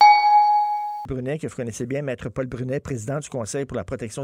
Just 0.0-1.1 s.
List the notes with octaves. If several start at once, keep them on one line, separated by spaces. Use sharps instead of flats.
G#5